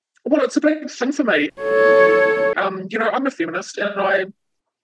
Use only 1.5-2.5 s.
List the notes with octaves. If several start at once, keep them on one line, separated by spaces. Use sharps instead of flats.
A4 C#5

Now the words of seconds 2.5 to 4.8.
Um, you know, I'm a feminist, and I